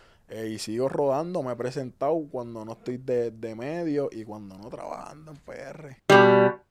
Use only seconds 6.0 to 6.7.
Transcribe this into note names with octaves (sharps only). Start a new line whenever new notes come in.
B2 G3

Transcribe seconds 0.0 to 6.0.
Eh, y sigo rodando, me he presentado cuando no estoy de, medio y cuando no trabajando en PR.